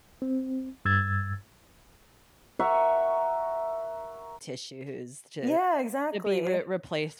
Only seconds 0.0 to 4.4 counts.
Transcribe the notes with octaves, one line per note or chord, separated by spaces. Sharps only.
C4
G2 E6 G#6 A6
A#4 E5 F#5 C#6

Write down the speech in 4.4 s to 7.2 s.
tissues to, yeah exactly. to be re- replaced